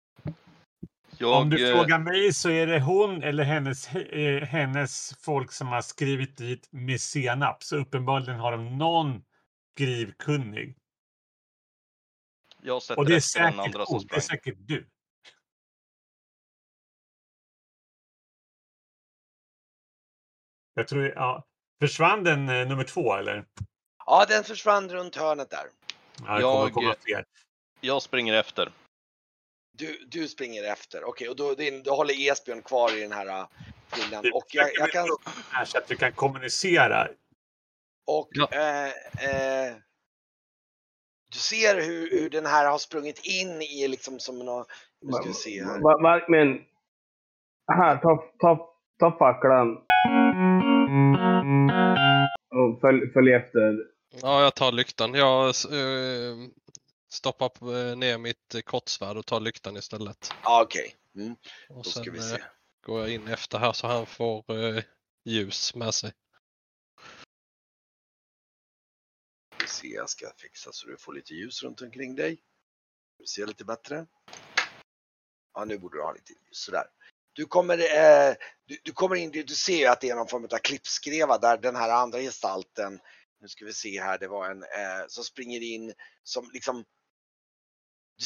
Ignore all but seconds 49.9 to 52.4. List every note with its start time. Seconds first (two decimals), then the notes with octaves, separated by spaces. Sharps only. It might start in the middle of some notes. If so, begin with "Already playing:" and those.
Already playing: F#5 G#5
50.05 A#3 C#4
50.33 F#3
50.60 A#3 C#4
50.87 C#3
51.14 F#3 A#3
51.42 C#3
51.69 F#3 A#3
51.96 C#3 F5 G5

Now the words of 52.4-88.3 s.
och följ, följ efter. Ja, jag tar lyktan. Jag eh, stoppar eh, ner mitt eh, kortsvärd och tar lyktan istället. Ja, okej. Mm, Och då ska sen vi se. går jag in efter här så han får eh, ljus med sig. Vi se. Jag ska fixa så du får lite ljus runt omkring dig. Se lite bättre. Ja, nu borde du ha lite ljus. Sådär. Du kommer, eh, du, du kommer in, du, du ser ju att det är någon form av klippskreva där den här andra gestalten, nu ska vi se här, det var en eh, som springer in som liksom du